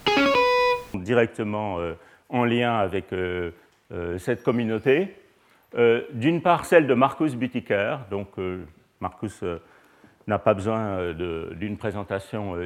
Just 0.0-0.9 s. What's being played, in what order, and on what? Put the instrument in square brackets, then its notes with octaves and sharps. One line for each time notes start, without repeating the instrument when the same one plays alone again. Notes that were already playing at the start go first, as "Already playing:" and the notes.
[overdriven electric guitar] G#4
C#4
C#5
B4